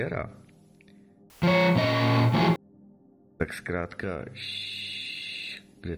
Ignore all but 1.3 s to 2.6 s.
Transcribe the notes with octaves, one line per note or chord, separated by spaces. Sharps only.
F3 C#5
A#2 C#4 D#5
E3 F3 A3 F#4 G#4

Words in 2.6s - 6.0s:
tak zkrátka, kde